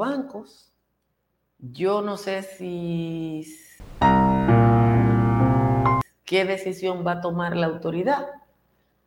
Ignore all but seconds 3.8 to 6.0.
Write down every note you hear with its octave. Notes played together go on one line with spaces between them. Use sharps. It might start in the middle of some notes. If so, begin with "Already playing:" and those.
C2 A#5
A#2
C2
C3
C6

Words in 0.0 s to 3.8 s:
bancos. Yo no sé si